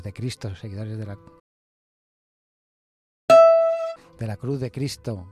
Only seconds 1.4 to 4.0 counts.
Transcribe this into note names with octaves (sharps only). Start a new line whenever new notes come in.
E5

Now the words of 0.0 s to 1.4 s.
de Cristo, seguidores de la,